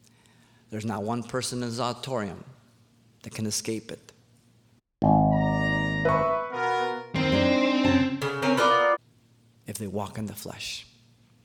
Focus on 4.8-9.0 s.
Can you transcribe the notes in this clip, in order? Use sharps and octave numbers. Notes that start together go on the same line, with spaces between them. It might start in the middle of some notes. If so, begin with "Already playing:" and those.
G#1
D#2 D5 A#5
B4 E5 C#6
B2 B3 F4 A#4
D#2 D#3 C4
G#3 D4 D#4
C#3 A5
C#3
C4 C#4 A#4 G#5
B3 F4 A#4 D5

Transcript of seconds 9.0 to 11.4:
if they walk in the flesh.